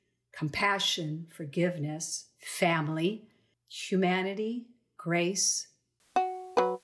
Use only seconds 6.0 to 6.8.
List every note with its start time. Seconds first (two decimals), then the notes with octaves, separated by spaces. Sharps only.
6.16 F#4
6.57 F#3 B4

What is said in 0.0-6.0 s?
compassion, forgiveness, family, humanity, grace,